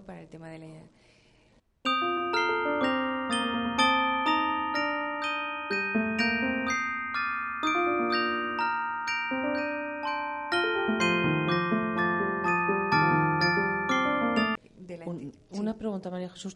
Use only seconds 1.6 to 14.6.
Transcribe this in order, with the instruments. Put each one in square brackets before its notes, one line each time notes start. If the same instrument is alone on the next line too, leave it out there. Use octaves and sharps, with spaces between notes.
[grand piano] C4 [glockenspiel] D#6 G6 D7 F7
[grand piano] F4
F4
[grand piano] A4 [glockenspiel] A#5 F6 C7 G7
[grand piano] A4
D4
[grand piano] C4 [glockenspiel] D6 G6 A#6 F7
[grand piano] A#3 [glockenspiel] D#6 A6 D#7 G7
[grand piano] A#3
A#3
A#3
[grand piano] C4 [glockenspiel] A5 D#6 A6 D7 G7
[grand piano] D#4 [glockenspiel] A#5 D#6 A#6 F7
[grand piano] D4 [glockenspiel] F6 A#6 D7 F7
[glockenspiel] D#6 G6 A#6 D#7 G7
[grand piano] G3 [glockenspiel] G6 A#6 D#7
[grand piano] A3
[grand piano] A#3 [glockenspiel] G6 A#6 D7 F7
[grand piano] C4
[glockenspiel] D#6 G6 C7
D6 F6 A6 D#7
[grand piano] D#4 [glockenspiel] D#6 G6 D7
[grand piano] F4
D4
A#3
[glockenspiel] D#6 G6 A#6 F7
A#5 F6 A#6
G6 A#6 D7 F7
[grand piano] C4
D4
[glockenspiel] G6 A#6 D#7
A5 C6 G6 D7
[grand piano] F4 [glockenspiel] F6 A#6 D#7 G7
[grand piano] A4
G4
A3
[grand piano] F3 [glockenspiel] C6 G6 C7 D#7 G7
[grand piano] D#3
[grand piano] F3 [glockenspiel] D6 G6 A#6
[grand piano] A3
[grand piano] F3 [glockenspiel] A5 D6 A6
[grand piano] G3
[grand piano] F3 [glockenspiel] A5 D#6 A6 D#7
[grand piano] G3
[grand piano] D#3 [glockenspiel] A5 D6 F6 A6 D7
[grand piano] F3
D#3
[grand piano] F3 [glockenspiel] F6 A6 D7
[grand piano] G3
[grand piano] C4 [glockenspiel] D6 F6 C7 G7
[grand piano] D4
A#3
[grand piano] A3 [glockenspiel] D#6 A6 D7 F7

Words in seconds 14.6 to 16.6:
una pregunta, María Jesús.